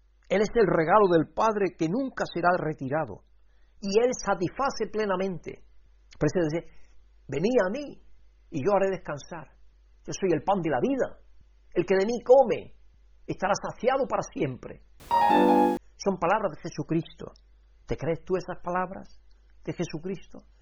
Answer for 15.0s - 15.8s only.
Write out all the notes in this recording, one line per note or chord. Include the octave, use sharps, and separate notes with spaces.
A#5
G#5
G3 B3 D4 F4 A5
G#5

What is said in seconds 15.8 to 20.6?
Son palabras de Jesucristo. ¿Te crees tú esas palabras de Jesucristo?